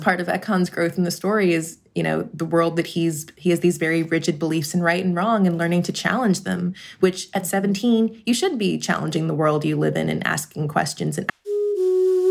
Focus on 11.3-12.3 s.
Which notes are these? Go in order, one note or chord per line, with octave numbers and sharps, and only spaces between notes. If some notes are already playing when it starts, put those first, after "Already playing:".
G#4
F#4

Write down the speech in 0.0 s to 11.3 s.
part of Ekon's growth in the story is, you know, the world that he's he has these very rigid beliefs in right and wrong and learning to challenge them, which at 17, you should be challenging the world you live in and asking questions and